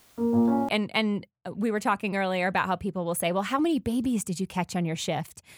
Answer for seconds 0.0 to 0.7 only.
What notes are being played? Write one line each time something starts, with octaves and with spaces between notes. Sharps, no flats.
A#3
A#2
C#4